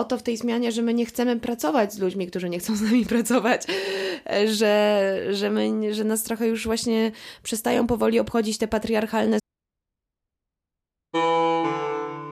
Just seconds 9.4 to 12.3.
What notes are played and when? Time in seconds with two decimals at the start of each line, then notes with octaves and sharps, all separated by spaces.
11.14 E3
11.64 D3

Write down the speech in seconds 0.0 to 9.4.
to w tej zmianie, że my nie chcemy pracować z ludźmi, którzy nie chcą z nami pracować. Że, że, my, że nas trochę już właśnie przestają powoli obchodzić te patriarchalne